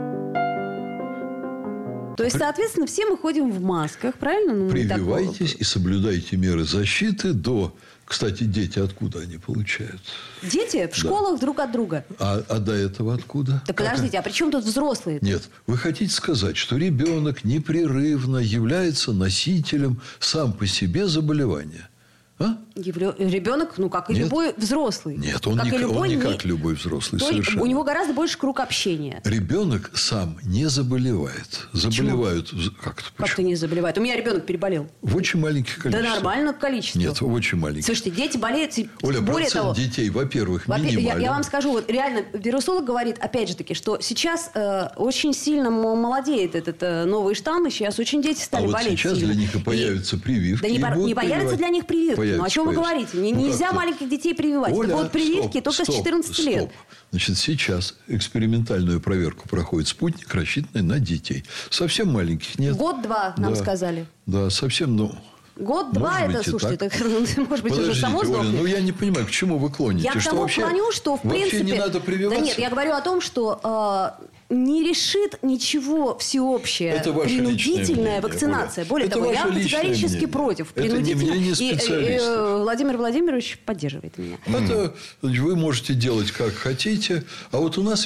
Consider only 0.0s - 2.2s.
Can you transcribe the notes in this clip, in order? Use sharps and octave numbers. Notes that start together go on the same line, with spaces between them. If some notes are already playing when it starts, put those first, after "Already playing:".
Already playing: D3 B3
G3
B3 F5
G3
B3
C4
C4
C4
G#3
B2